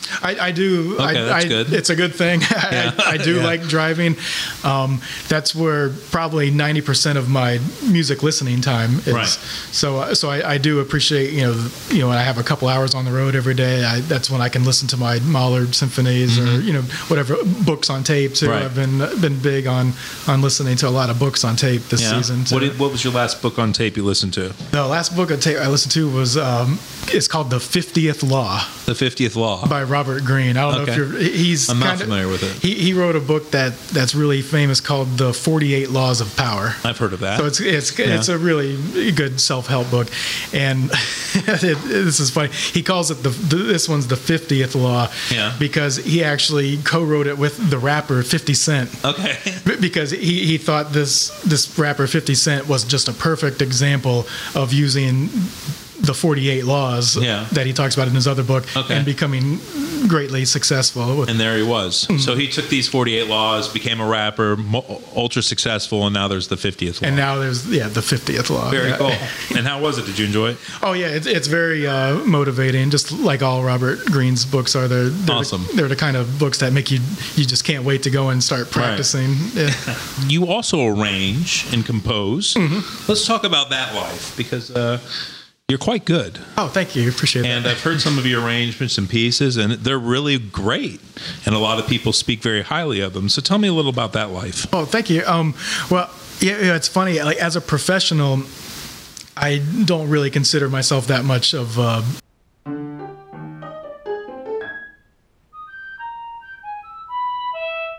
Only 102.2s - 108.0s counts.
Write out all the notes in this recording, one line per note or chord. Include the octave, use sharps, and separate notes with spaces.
D3
G4
D#2
D#5
D5
G#4
C4
A4
G#6
D#6
G6
A#5
G6
G#5
E6
B5
E5